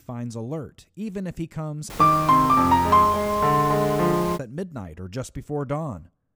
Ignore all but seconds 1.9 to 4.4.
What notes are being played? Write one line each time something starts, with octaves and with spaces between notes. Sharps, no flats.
D#3 D6
C3 C6
D6
F2
A#5
G#3
C6
G#3
D3
G#3
F3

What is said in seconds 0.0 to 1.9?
finds alert, even if he comes